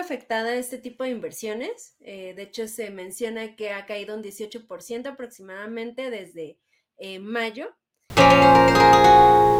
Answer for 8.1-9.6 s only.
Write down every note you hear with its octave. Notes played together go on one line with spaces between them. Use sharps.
A#2 F3 A#3 C#4
C#4
C5
A#4
C5
G#4 A#4
G#4
F#4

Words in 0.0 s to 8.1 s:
afectada este tipo de inversiones. Eh, de hecho, se menciona que ha caído un 18% aproximadamente desde eh, mayo.